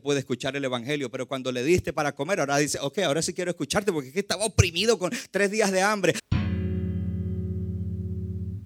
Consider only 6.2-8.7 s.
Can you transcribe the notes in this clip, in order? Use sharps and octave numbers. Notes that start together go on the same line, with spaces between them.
F2 G#2 B2 F#3